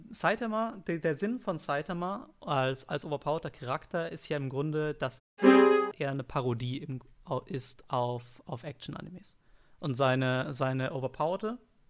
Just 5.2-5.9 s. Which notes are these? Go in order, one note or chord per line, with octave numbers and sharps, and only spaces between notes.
G3 C4 G#4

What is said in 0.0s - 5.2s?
Saitama, der, der, Sinn von Saitama als, als overpowerter Charakter ist ja im Grunde, dass